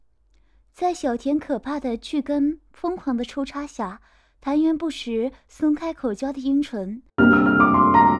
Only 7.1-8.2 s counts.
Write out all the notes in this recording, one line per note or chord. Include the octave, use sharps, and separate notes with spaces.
C3 G3 A#3 D4 F6
E6
F6
D6
C6
A#5